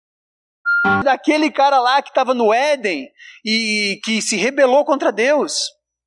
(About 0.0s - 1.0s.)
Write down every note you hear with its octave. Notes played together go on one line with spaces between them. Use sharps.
F6
G2 G5 C#6